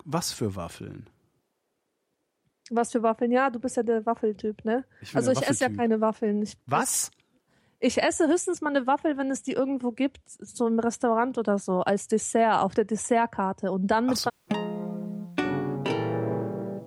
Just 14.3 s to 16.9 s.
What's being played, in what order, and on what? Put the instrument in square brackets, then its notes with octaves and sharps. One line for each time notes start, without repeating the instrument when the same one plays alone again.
[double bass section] F3 [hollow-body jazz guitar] G#3 A#5
[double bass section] G1 C#3 [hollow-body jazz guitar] D4 F#4
[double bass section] A#2 C#3 E3 [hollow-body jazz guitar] G3 A4 A#4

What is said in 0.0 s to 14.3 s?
was für Waffeln? Was für Waffeln? Ja, du bist ja der Waffeltyp, ne? Ich also ich esse ja keine Waffeln. Ich, Was? Ich esse höchstens mal eine Waffel, wenn es die irgendwo gibt, so im Restaurant oder so, als Dessert, auf der Dessertkarte und dann mit so.